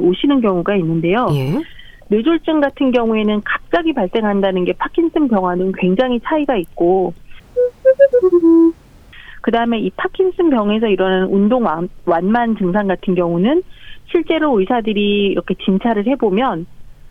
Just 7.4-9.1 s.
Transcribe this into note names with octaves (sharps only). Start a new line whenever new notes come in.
B4
C5
C#5
B4
F#4
F4
E4